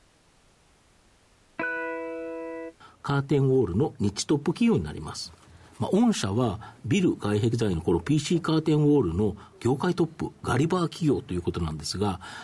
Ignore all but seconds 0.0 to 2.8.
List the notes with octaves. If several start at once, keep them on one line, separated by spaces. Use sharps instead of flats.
E4 B4 F#6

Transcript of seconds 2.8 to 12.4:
カーテンウォールの日トップ企業になります。まあ、御社はビル外壁材のこの PC カーテンウォールの業界トップ、ガリバー企業ということなんですが、